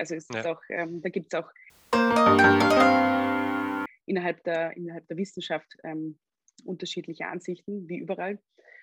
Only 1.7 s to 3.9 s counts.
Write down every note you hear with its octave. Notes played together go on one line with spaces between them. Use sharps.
A#3 C5
A#3
D#5
G2
G5
G2
G2 F5
D#5
C4 F5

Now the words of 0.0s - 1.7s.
Also es ja. ist auch, ähm, da gibt es auch